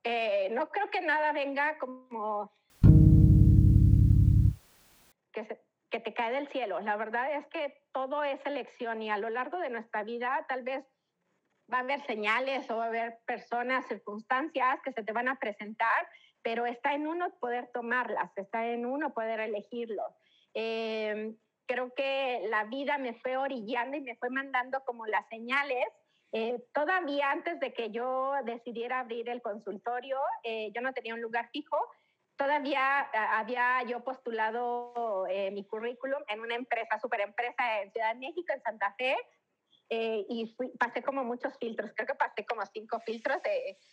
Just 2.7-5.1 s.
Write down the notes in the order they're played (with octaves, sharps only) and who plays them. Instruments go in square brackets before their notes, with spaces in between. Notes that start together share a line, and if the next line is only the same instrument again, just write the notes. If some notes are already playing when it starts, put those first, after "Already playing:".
[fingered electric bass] G#1 C#2 F#2 D#3